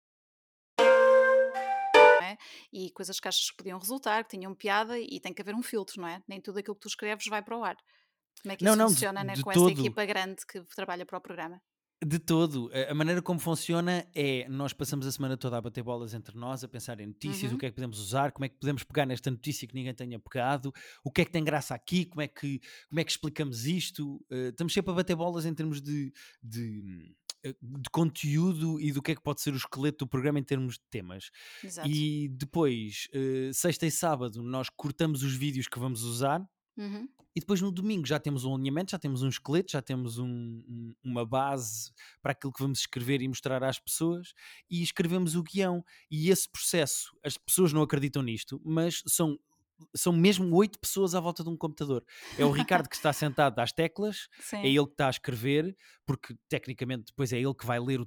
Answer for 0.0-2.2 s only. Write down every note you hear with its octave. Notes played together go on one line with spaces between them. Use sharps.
A#3 C5
G5
A4 B4 D5 A#5